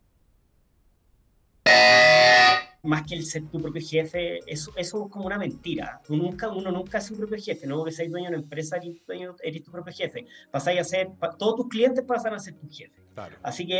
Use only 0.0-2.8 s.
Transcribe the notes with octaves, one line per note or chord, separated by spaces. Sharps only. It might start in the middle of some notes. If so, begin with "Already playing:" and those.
D#5 F#5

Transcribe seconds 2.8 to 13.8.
más que el ser tu propio jefe, eso, eso es como una mentira. Tú nunca, uno nunca es su propio jefe, no que seas dueño de una empresa, eres, tu propio jefe. Pasáis a ser, todos tus clientes pasan a ser tu jefe. Así que